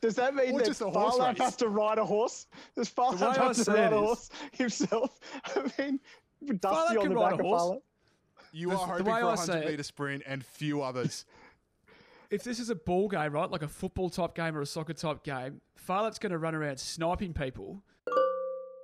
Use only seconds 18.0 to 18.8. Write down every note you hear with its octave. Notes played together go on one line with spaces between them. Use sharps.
B4 C5 D6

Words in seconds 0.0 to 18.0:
Does that mean Or that just a horse Phar Lap has to ride a horse? Does Phar Lap way I have to see ride it a horse himself? I mean, Dusty Phar Lap on can the ride back a of horse. Phar Lap. You The- are the hoping way for a I say 100 it- meter sprint and few others. If this is a ball game, right, like a football type game or a soccer type game, Phar Lap's going to run around sniping people